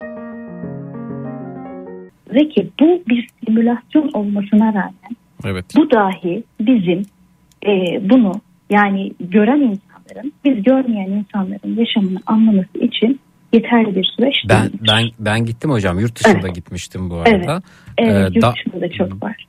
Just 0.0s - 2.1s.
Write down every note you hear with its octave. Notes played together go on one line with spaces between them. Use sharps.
A#3 D#5
A#3
A#3
F3
C#3
C#4
A#3
C#3
C4 D#5
F#3
F5
C4
C#5
F#3
F#3 A#4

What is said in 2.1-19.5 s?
Ve ki bu bir simülasyon olmasına rağmen Evet. bu dahi bizim e, bunu yani gören insanların biz görmeyen insanların yaşamını anlaması için yeterli bir süreç Ben değil. ben ben gittim hocam yurt dışında gitmiştim bu arada. Evet, Ee, yurt da- dışında da çok var.